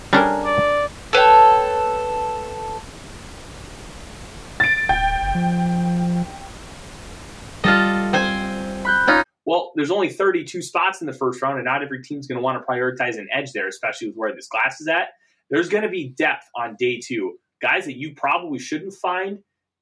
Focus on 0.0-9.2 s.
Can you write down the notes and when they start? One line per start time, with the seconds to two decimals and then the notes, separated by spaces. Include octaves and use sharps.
0.13 G3 C#4 D4 G#4 A#4
0.45 D5
1.13 A4 B4 C#5 G5
4.60 A6 D7
4.89 D1 G5
5.22 F#1
5.35 F3
7.64 G3 F4 A4 D#5 F6
8.13 C4 C5 G#5
8.85 B5 F#6 G6
9.07 C#4 D#4 F4